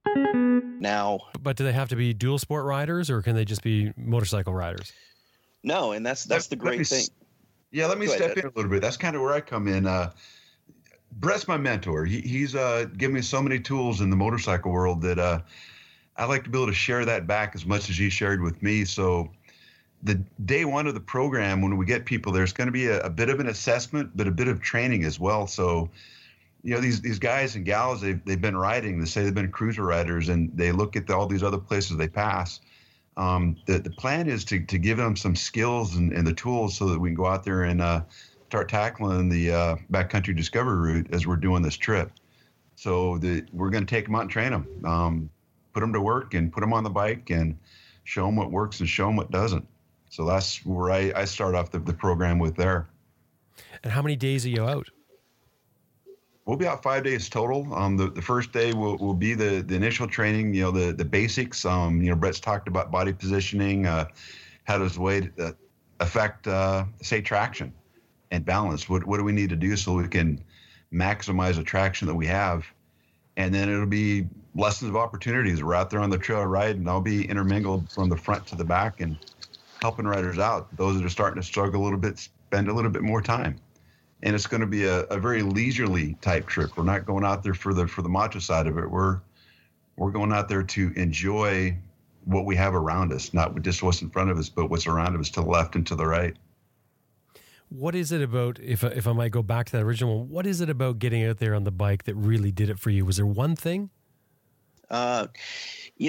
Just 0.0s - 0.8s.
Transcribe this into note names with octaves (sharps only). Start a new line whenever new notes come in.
G#4
C#4
G#4
B3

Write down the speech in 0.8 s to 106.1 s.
now. But do they have to be dual sport riders, or can they just be motorcycle riders? No, and that's that's the great thing. Yeah, let me Go step ahead. in a little bit. That's kind of where I come in. Uh, Brett's my mentor. He, he's uh, given me so many tools in the motorcycle world that uh, I like to be able to share that back as much as you shared with me. So the day one of the program, when we get people there, it's going to be a, a bit of an assessment, but a bit of training as well. So, you know, these these guys and gals, they've, they've been riding. They say they've been cruiser riders, and they look at the, all these other places they pass. Um, the the plan is to to give them some skills and, and the tools so that we can go out there and uh, start tackling the uh, backcountry discovery route as we're doing this trip. So the, we're going to take them out and train them. Um, put them to work and put them on the bike and show them what works and show them what doesn't. So that's where I, I start off the, the program with there. And how many days are you out? We'll be out five days total. Um, the, the first day will, will be the, the initial training, you know, the, the basics. Um, you know, Brett's talked about body positioning, uh, how does weight uh, affect, uh, say, traction and balance? What, what do we need to do so we can maximize the traction that we have? And then it'll be lessons of opportunities. We're out there on the trail ride, and I'll be intermingled from the front to the back and helping riders out. Those that are starting to struggle a little bit spend a little bit more time. And it's going to be a, a very leisurely type trip. We're not going out there for the for the macho side of it. We're we're going out there to enjoy what we have around us, not just what's in front of us, but what's around us to the left and to the right. What is it about, if, if I might go back to that original what is it about getting out there on the bike that really did it for you? Was there one thing? Uh, you